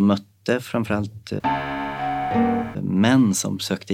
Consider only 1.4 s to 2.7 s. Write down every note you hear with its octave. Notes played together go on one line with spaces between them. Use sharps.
C#2 A5
F#5
G2 A#3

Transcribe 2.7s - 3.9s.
män som sökte